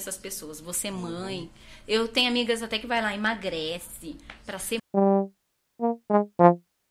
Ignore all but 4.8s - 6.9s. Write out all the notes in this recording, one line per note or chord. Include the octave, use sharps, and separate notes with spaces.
G3
A#3
G#3
F3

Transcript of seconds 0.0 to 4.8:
essas pessoas. Você é mãe. Eu tenho amigas até que vai lá, emagrece pra ser